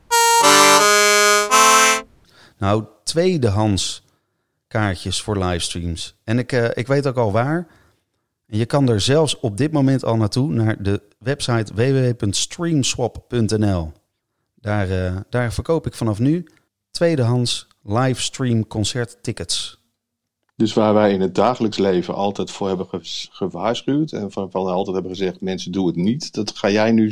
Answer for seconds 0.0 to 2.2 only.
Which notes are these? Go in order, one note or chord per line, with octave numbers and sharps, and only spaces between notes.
A#4
D3 G3 D4
G#3
A3 C4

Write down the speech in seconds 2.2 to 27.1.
Nou, tweedehands kaartjes voor livestreams. En ik, uh, ik weet ook al waar. Je kan er zelfs op dit moment al naartoe naar de website www.streamswap.nl. Daar, uh, daar verkoop ik vanaf nu tweedehands livestream concerttickets. Dus waar wij in het dagelijks leven altijd voor hebben gewaarschuwd en van, van altijd hebben gezegd: mensen doen het niet, dat ga jij nu